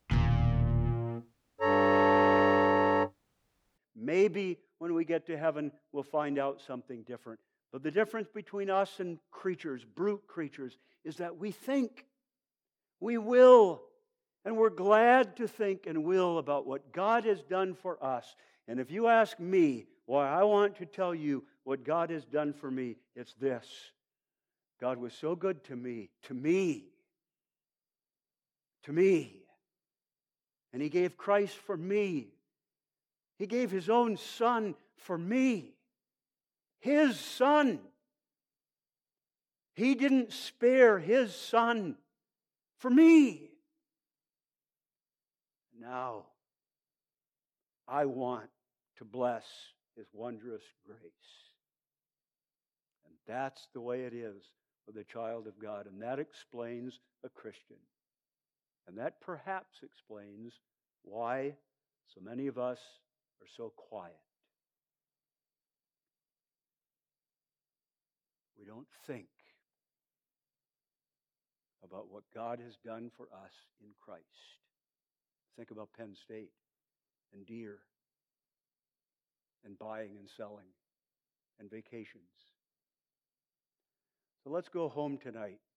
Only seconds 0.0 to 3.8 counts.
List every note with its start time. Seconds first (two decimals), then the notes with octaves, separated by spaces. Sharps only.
0.11 E1 D#2 A#2
1.61 G2 A4 C#5 A#5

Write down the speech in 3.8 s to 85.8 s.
Maybe when we get to heaven, we'll find out something different. But the difference between us and creatures, brute creatures, is that we think. We will. And we're glad to think and will about what God has done for us. And if you ask me why I want to tell you what God has done for me, it's this God was so good to me, to me, to me. And He gave Christ for me. He gave His own Son for me. His Son. He didn't spare His Son for me. Now, I want to bless His wondrous grace. And that's the way it is with the child of God. And that explains a Christian. And that perhaps explains why so many of us are so quiet. We don't think about what God has done for us in Christ. Think about Penn State and deer and buying and selling and vacations. So let's go home tonight,